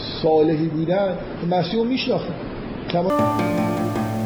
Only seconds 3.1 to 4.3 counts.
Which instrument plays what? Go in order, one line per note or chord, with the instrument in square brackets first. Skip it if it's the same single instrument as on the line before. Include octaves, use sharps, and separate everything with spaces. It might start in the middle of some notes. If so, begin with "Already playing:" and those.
Already playing: [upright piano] D4
[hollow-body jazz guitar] A2
F3
A2
A2
A2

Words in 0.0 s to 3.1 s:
صالحی بودن مسیح رو میشناختن. کما